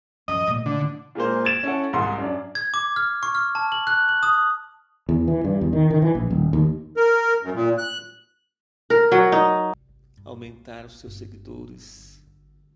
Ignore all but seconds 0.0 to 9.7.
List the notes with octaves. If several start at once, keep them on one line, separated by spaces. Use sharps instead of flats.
F#2 F3 D#5
A#2 A3
D3
A#2 G#3 A#3 C5
G#6 A6 D7 E7
C#4 E4 A4 F#5
C2 G#2 F#5 C6
F#2 D4
G#6
D6
F6
C#6
F6
A5
F#7
F#6
F#7
D#6
E2
E3
G2
E2
D#3
D#3
E3
A#1
D#1
D#2
A#4
F#2
A#2
F#6
A#4
F#3
D#4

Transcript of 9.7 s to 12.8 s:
aumentar os seus seguidores,